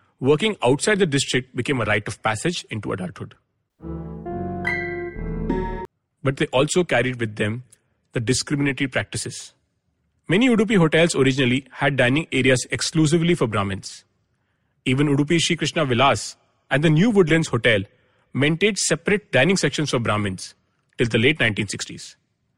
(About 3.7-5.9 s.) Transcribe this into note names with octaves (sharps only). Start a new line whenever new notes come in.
D2 E3
F#1 E3 F#3 F4
G6 B6 C7
D#1 E2 E3 A3
F#3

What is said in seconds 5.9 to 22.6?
But they also carried with them the discriminatory practices. Many Udupi hotels originally had dining areas exclusively for Brahmins. Even Udupi Sri Krishna Vilas and the New Woodlands Hotel maintained separate dining sections for Brahmins till the late 1960s.